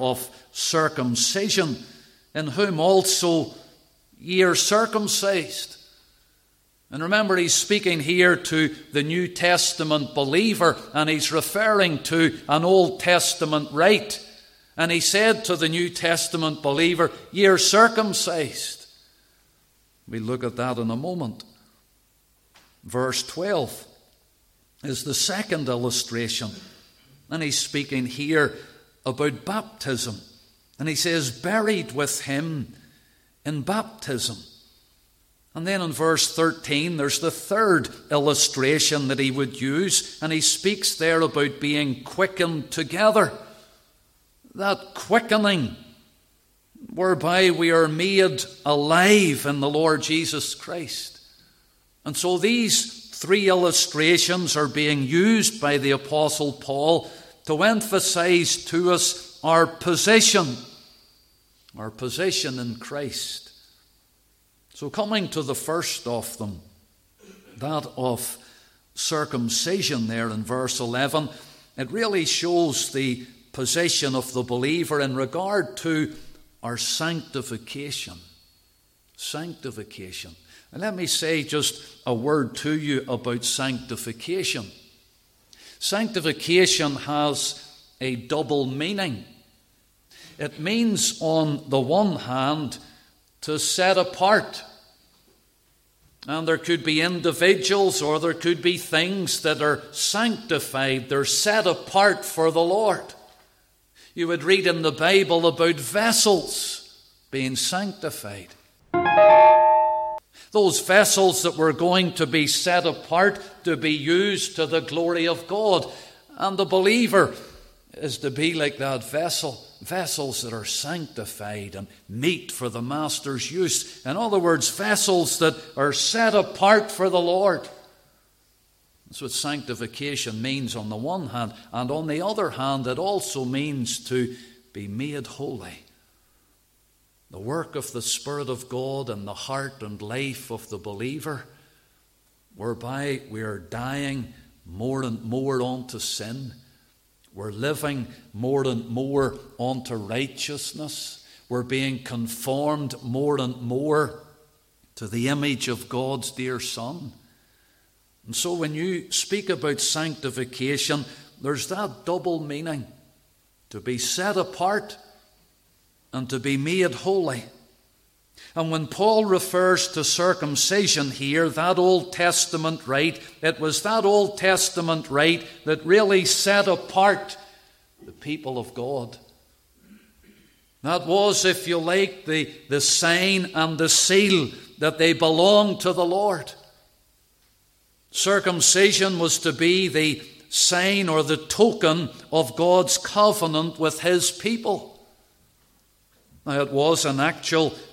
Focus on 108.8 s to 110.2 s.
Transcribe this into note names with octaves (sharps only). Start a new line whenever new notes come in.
F4
G#5
D#5
A5